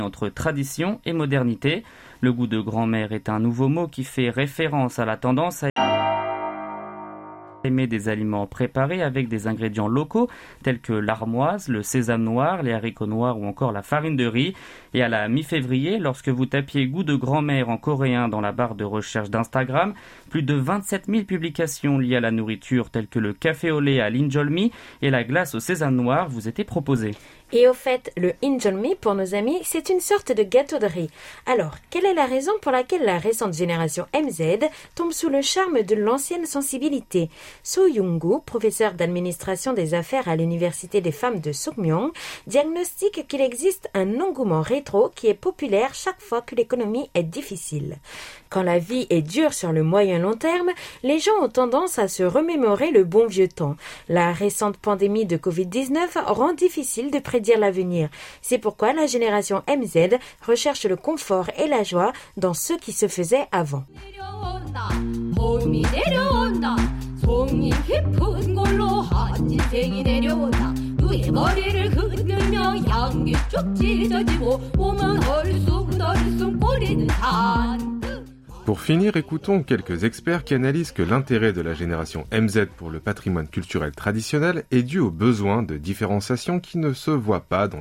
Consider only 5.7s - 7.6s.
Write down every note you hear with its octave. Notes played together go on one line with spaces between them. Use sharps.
G#1 E5 G5 A#5 F7